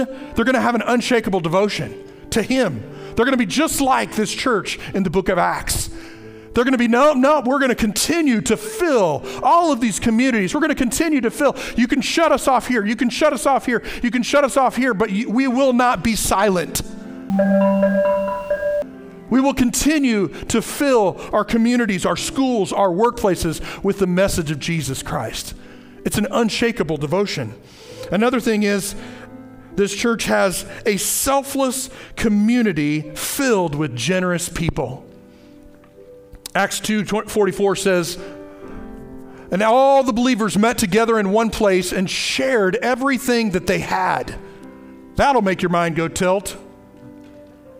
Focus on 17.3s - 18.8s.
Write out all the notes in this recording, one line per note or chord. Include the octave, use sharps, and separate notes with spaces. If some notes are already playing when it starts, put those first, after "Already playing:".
Already playing: G3 G5
D5
B5
D5
B5
B5
D5